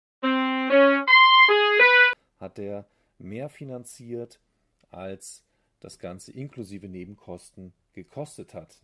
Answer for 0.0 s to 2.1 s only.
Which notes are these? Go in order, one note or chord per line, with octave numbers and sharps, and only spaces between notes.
C4
C#4
C6
G#4
B4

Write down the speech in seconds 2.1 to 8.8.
hat er mehr finanziert, als das Ganze inklusive Nebenkosten gekostet hat.